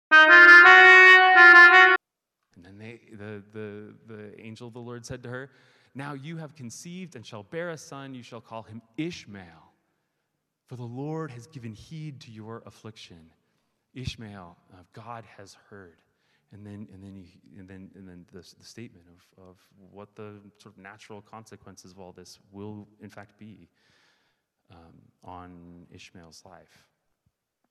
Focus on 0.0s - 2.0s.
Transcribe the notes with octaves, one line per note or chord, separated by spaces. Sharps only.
D#4
F4
F4
F#4
F4
F4
F#4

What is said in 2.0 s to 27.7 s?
And then they, the, the, the angel of the Lord said to her, Now you have conceived and shall bear a son, you shall call him Ishmael, for the Lord has given heed to your affliction. Ishmael, uh, God has heard. And then, and then, you, and then, and then the, the statement of, of what the sort of natural consequences of all this will, in fact, be um, on Ishmael's life.